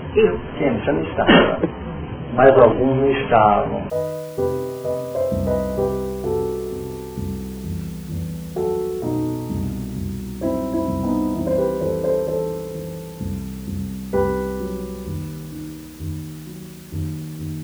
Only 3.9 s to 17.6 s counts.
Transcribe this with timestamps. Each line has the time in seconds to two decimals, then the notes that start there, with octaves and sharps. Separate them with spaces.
3.91 D#3 B4 D#5
4.37 C3 G4 B4
4.84 C3 B4 D#5
5.15 C5 E5
5.31 C2
5.46 B4 D#5
5.77 C3 G4 B4
6.24 C3 F#4 A4
6.71 C3
7.17 C2
7.64 E2
8.09 E2
8.55 F#3 F#4 A4
9.02 B2 D#4 F#4
9.49 C2
9.96 C2
10.41 F#3 C4 E4
10.73 C4 E4
10.88 C2
11.03 B3 D#4
11.35 E3 C4 E4
11.47 C5
11.57 G4 B4
11.81 E3 A4 C5
12.04 A4 C5
12.27 E3 A4 C5
12.74 E3
13.20 C2
13.67 C2
14.13 C2 G4 B4
14.59 F#3
15.06 D#2
15.52 D#3
15.99 D#2
16.46 F#3
16.92 D#2
17.38 D#2